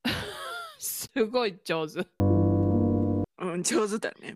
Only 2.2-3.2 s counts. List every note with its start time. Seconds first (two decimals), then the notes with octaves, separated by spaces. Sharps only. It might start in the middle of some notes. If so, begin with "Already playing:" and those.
Already playing: G1
2.30 E3
2.69 A#3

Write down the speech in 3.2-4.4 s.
うん、上手だね。